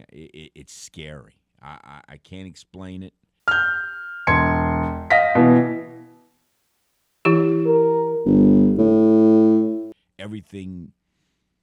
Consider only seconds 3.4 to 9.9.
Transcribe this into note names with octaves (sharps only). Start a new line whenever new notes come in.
F6 G6
E1 C6 G#6 C#7
D#5 F5 A#6 B6
B2 E3
E3 E4 G4
A#4
G1
A2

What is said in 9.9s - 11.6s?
Everything